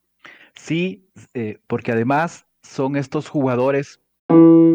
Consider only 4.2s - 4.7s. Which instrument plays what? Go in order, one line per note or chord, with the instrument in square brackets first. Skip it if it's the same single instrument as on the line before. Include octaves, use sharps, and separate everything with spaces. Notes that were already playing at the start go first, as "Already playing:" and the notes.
[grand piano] E3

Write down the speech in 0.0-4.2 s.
Sí, eh, porque además son estos jugadores,